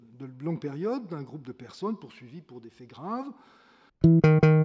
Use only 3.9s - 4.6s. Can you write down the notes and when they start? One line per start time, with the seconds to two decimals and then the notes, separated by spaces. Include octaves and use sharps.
4.04 E3
4.24 D#3
4.43 D#3